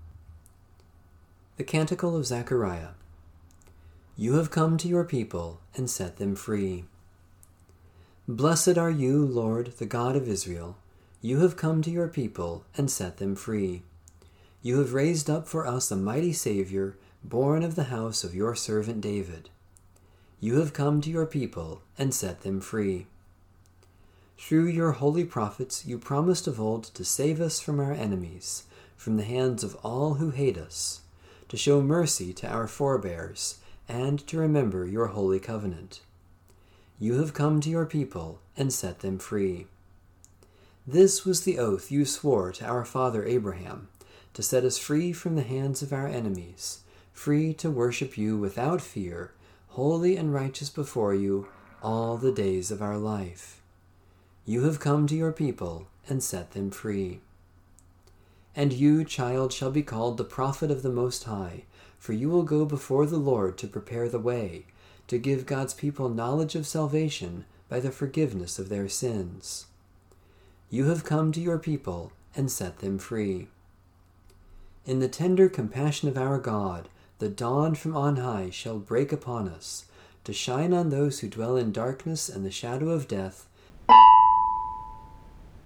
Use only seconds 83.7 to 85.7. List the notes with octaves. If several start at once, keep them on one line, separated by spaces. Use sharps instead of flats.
A5 B5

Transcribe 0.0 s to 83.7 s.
The Canticle of Zechariah. You have come to your people and set them free. Blessed are you, Lord, the God of Israel. You have come to your people and set them free. You have raised up for us a mighty Saviour, born of the house of your servant David. You have come to your people and set them free. Through your holy prophets, you promised of old to save us from our enemies, from the hands of all who hate us, to show mercy to our forebears and to remember your holy covenant. You have come to your people and set them free. This was the oath you swore to our father Abraham, to set us free from the hands of our enemies, free to worship you without fear, holy and righteous before you all the days of our life. You have come to your people and set them free. And you, child, shall be called the prophet of the Most High, for you will go before the Lord to prepare the way, to give God's people knowledge of salvation by the forgiveness of their sins. You have come to your people and set them free. In the tender compassion of our God, the dawn from on high shall break upon us, to shine on those who dwell in darkness and the shadow of death,